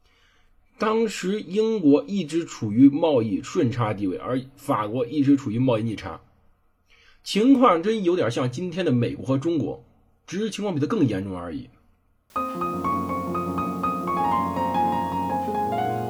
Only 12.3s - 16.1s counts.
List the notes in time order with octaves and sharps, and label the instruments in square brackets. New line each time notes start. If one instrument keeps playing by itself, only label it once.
[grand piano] C4 D#6
F3
D#6
F#2
C#6
F#2
C4 C#6
F3
D#6
F#2
D#6
F#2
C4 D#6
F3
C#6
G#5
F#2 A#5
C6
F#2
C4 A#5
F3 G#5
F#2 A#5
F#2 A#5
C4 G#5
G#3
G#5
A#2
F5
F#5
A#2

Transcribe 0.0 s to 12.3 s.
当时英国一直处于贸易顺差地位，而法国一直处于贸易逆差，情况真有点像今天的美国和中国，只是情况比它更严重而已。